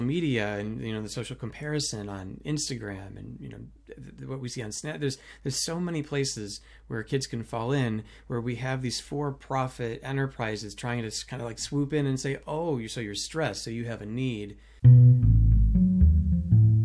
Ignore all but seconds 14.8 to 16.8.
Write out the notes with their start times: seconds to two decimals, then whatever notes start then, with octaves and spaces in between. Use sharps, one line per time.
14.84 B2
15.22 A1
15.51 G#1
15.75 F#3
16.01 D#2
16.32 F3
16.51 A2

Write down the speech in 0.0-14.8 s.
media and you know the social comparison on Instagram and you know what we see on Snap. There's there's so many places where kids can fall in where we have these for-profit enterprises trying to kind of like swoop in and say, oh, you so you're stressed, so you have a need